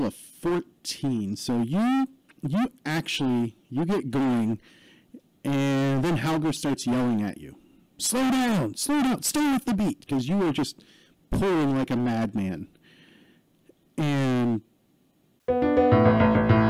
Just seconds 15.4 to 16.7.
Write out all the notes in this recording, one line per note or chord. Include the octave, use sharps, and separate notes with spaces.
B3
D4
B3
A2
A1
A1
A1
A2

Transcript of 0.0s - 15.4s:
of 14. So you you actually you get going and then Halger starts yelling at you. Slow down, slow down, stay with the beat because you are just pulling like a madman. And